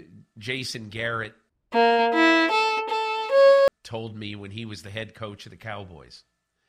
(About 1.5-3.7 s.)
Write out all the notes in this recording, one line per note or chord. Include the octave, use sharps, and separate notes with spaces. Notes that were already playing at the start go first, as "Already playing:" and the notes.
A#3
E4
A4
A4
C#5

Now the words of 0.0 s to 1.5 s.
Jason Garrett